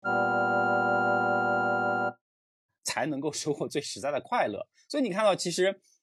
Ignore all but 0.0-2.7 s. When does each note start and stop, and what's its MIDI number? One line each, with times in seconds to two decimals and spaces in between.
0.05 2.08 46
0.05 2.08 55
0.05 2.08 59
0.05 2.08 89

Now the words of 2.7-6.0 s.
才能够 收获最实在的快乐。所以你看到，其实。